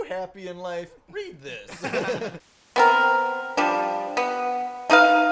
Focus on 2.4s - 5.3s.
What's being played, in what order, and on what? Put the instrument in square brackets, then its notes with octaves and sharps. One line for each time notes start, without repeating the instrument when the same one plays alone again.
[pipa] B3 C4 A#4
F3 G3 D4
B3
A3 D#4 B4 F5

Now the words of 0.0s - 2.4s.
happy in life? Read this.